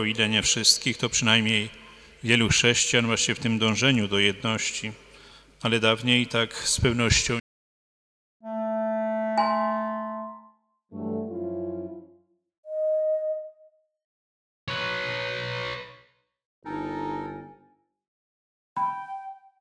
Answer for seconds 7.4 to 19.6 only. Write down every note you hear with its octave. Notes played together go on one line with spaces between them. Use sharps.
A3
G#5 A#5 C6
G2 E3 F#3 G3 A3
F#2 F3 C#4 E4 F4
D#5
B4 C#5
G1 D#4 A4 A#4 G#5
G5 B5